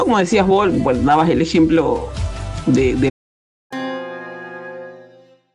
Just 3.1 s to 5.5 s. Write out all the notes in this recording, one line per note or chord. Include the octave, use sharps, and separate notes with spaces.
B2 F3 C4 G#5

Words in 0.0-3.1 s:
Como decías vos, bueno, dabas el ejemplo de,